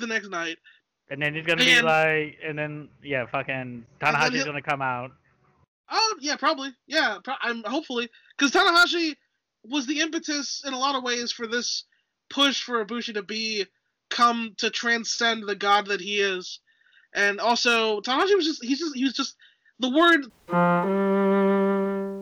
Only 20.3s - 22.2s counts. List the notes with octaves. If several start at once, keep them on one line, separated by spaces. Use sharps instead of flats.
F3
G3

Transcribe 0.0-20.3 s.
the next night. And then he's gonna be like, and then yeah, fucking Tanahashi's gonna come out. Oh yeah, probably. Yeah, pro- I'm hopefully because Tanahashi was the impetus in a lot of ways for this push for Ibushi to be come to transcend the god that he is, and also Tanahashi was just he's just he was just the word